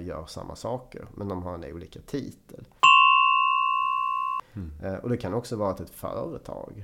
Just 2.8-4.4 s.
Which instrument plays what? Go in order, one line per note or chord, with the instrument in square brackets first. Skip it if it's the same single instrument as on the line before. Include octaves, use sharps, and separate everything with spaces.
[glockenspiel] C6 C#6 E7 F7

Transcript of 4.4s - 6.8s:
Mm. Eh, och det kan också vara att ett företag